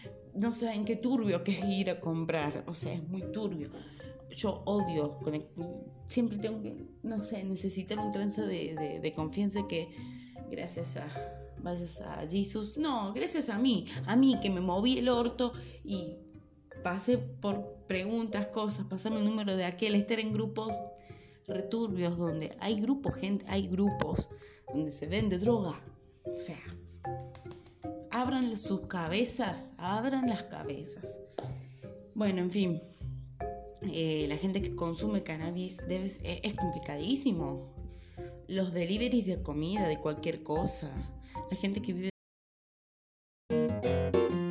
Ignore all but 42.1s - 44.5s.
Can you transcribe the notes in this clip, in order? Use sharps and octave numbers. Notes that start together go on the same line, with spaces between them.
D#3 A#3
G#2
F2 C3 B3 B4 F5 F#5
C4 F4 F#4 A4 A#4 D5
F3 F4